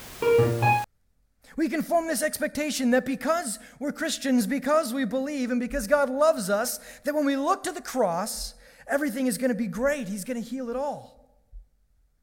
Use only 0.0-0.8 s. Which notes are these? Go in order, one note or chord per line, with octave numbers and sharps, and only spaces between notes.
A#4
A#2
G#5